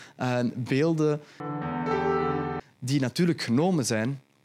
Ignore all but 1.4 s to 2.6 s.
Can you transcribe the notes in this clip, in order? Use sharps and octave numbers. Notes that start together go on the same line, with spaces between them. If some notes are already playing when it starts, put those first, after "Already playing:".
Already playing: D3 E3
E2
A4
E2 G4
D3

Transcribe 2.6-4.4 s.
die natuurlijk genomen zijn